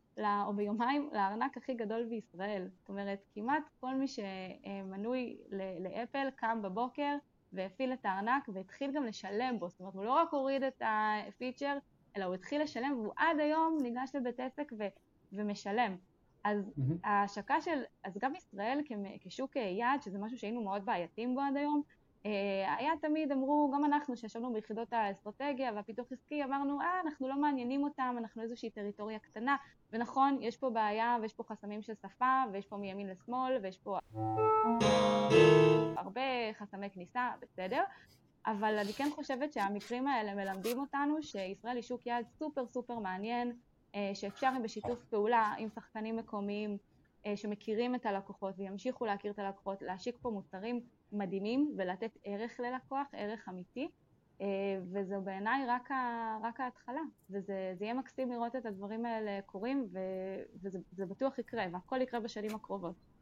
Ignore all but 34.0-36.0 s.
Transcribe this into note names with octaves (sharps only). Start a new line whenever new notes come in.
A2
A4
A#3
G#2 C#3 G#3 A#3
A#2 D#3 A3 E4